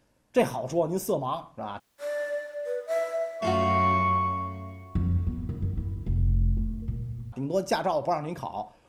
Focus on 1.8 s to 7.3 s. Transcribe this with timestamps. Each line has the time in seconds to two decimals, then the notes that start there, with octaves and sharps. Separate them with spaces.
2.00 D5
2.66 B4
2.87 E5
3.42 F#2 A3 F4 F#4 C#6
4.95 F2
5.27 B3
5.49 F#2
5.62 F#2
5.77 E4
6.06 F1
6.57 A3
6.88 A#2